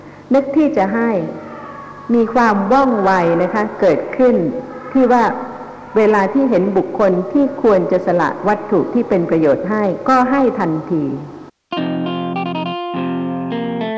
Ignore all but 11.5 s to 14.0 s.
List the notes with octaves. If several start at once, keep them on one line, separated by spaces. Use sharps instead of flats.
F4
F2 C3 F3 D#4
F4
G4
F4
D#4
F4
F2 C3 F3
A#3
A3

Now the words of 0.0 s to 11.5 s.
นึกที่จะให้มีความว่องไวนะคะ เกิดขึ้นที่ว่าเวลาที่เห็นบุคคลที่ควรจะสละวัตถุที่เป็นประโยชน์ให้ก็ให้ทันที